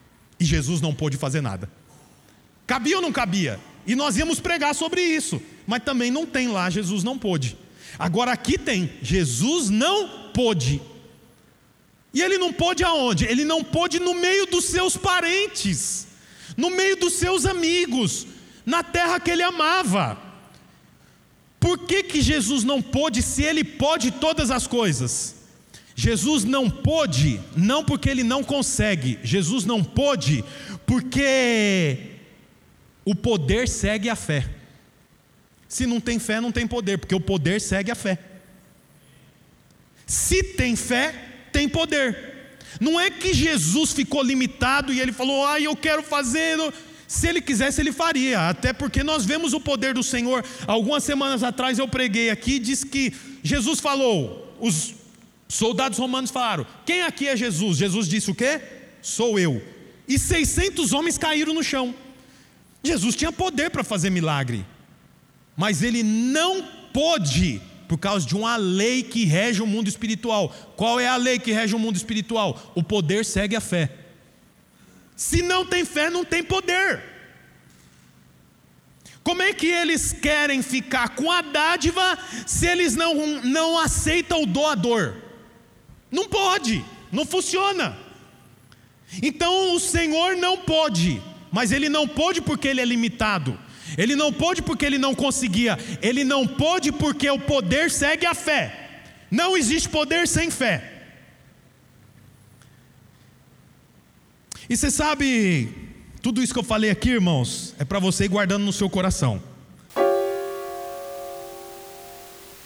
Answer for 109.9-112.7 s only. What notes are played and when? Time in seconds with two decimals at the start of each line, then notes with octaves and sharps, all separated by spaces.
109.96 F4 G4 C#5